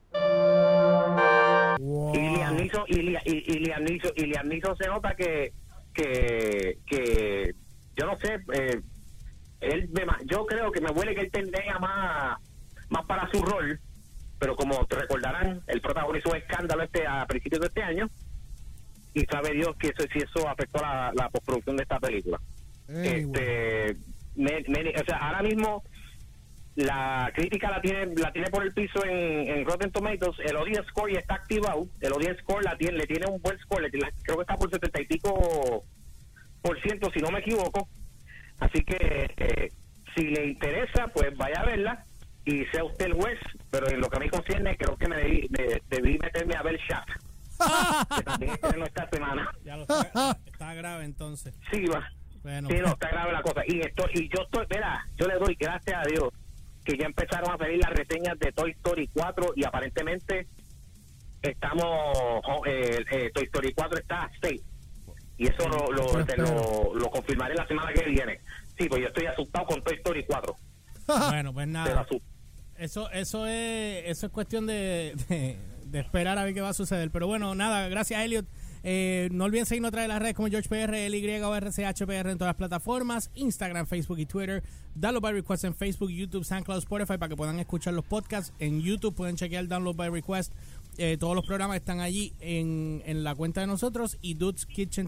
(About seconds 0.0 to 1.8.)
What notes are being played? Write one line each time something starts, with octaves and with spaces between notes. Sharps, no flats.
F3 D5
A#4 C5 D5 G5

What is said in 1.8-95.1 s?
Wow. y Liam Neeson y, Lia- y, y Liam Neeson- y Liam Neeson se nota que que que yo no sé eh, él me yo creo que me huele que él tendría más más para su rol pero como te recordarán él protagonizó un escándalo este a principios de este año y sabe Dios que eso si eso afectó la, la postproducción de esta película este me- me- o sea ahora mismo la crítica la tiene la tiene por el piso en, en Rotten Tomatoes. El audience score ya está activado. El audience score la tiene le tiene un buen score. Le creo que está por setenta y pico por ciento si no me equivoco. Así que eh, si le interesa pues vaya a verla y sea usted el juez. Pero en lo que a mí concierne creo que me debí, me- debí meterme a ver Shaft que también esta semana. Ya lo está, está grave entonces. sí va. Bueno, Sí, no, está grave la cosa. Y esto, y yo estoy, mira, yo le doy gracias a Dios que ya empezaron a salir las reseñas de Toy Story 4 y aparentemente estamos, eh, eh, Toy Story 4 está safe. Y eso lo, lo, te espero. lo, lo confirmaré la semana que viene. Sí, pues yo estoy asustado con Toy Story 4. bueno, pues nada. Eso, eso es, eso es cuestión de, de, de esperar a ver qué va a suceder. Pero bueno, nada, gracias Elliot. Eh, no olviden seguirnos a través de las redes como GeorgePR, LY en todas las plataformas, Instagram, Facebook y Twitter. Download by Request en Facebook, YouTube, SoundCloud, Spotify para que puedan escuchar los podcasts. En YouTube pueden chequear Download by Request. Eh, todos los programas están allí en, en la cuenta de nosotros y Dude's Kitchen